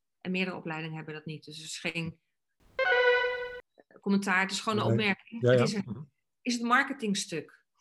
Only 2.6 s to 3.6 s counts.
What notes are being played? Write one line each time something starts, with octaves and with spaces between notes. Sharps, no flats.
C5
F#5
B4